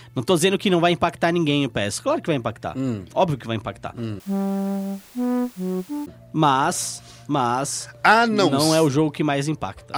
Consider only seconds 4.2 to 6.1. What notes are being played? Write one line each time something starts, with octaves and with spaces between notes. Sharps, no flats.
G3
B3
F#3
D4